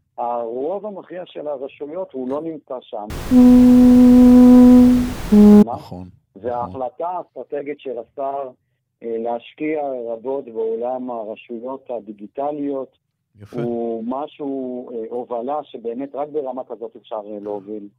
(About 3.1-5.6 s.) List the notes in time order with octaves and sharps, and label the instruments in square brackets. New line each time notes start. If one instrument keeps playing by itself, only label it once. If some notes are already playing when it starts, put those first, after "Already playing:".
[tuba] B3
G#3